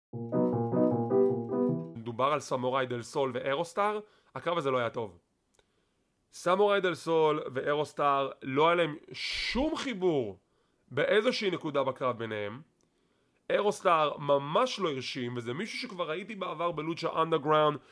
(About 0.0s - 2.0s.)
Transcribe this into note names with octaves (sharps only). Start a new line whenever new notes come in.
A#2
F#3 B3 D#4
A#2
F#3 B3 D#4
A#2
G3 B3 E4 G4
A#2
G3 B3 E4 G4
E3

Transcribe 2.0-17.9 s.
מדובר על סמוראי דל סול ואירוסטאר, הקרב הזה לא היה טוב. סמוראי דל סול ואירוסטאר לא היה להם שום חיבור באיזושהי נקודה בקרב ביניהם. אירוסטאר ממש לא הרשים, וזה מישהו שכבר ראיתי בעבר ב Lucha Underground,